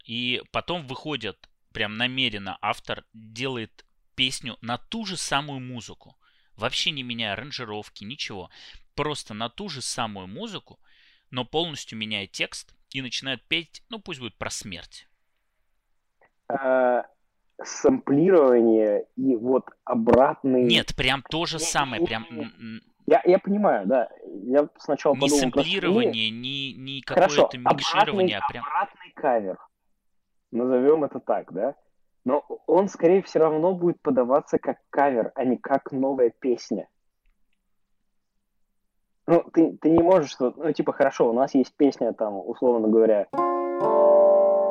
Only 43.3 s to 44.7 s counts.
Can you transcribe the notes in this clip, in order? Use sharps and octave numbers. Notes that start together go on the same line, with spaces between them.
C#4 F4
G3 A3